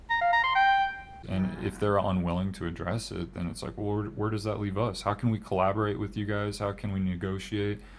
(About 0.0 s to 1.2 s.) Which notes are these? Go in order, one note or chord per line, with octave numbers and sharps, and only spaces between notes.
A#5
F5
A#5
C6
G5